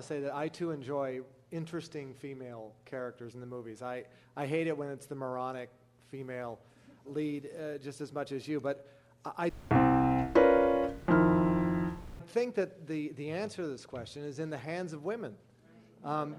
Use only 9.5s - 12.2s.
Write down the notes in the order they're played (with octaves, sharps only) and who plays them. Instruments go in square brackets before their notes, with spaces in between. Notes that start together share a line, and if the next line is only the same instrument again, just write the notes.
[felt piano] C2 C4
C#4 F4 A#4 B4 D5
F2 D#3 E4 F6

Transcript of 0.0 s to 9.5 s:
to say that I too enjoy interesting female characters in the movies. I, I hate it when it's the moronic female lead uh, just as much as you, but I